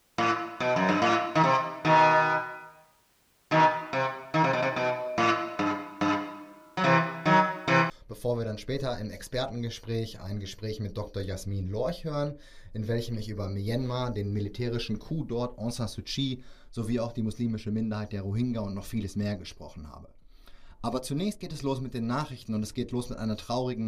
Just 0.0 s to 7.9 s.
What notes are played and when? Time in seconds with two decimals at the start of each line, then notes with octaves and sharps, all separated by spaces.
0.18 A2
0.60 B2
0.76 F#2
0.89 G2
1.02 A2
1.35 D#3
1.44 C3
1.85 B2 D#3
3.51 B2 D#3
3.93 C3
4.34 D#3
4.44 C3
4.53 B2
4.62 C3
4.76 B2
5.18 A2
5.59 G2
6.01 G2
6.77 F#3
6.84 C3 E3
7.25 D#3 F#3
7.68 C3 E3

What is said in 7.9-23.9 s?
bevor wir dann später im Expertengespräch ein Gespräch mit Dr. Jasmin Lorch hören, in welchem ich über Myanmar, den militärischen Coup dort, Aung San Suu Kyi, sowie auch die muslimische Minderheit der Rohingya und noch vieles mehr gesprochen habe. Aber zunächst geht es los mit den Nachrichten und es geht los mit einer traurigen